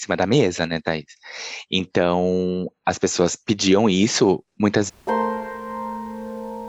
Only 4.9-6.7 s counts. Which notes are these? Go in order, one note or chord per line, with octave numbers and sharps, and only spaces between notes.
A3 A#4 C5 C6